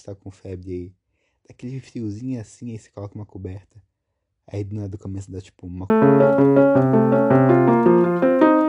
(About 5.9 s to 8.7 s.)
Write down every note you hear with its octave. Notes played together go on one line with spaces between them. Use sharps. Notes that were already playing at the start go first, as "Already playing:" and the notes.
Already playing: A3
C#3
C#4
C#3
C#4
C3
A3
C#4
C3
F4
A#3
F3
F4
C4
D#4